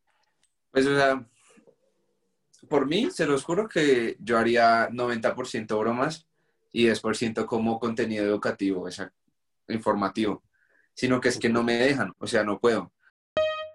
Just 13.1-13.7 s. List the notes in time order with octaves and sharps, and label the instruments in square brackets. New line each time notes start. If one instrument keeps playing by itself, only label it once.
[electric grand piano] D#5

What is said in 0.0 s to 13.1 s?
Pues, o sea, por mí, se los juro que yo haría 90% bromas y 10% como contenido educativo, o sea, informativo. Sino que es que no me dejan, o sea, no puedo.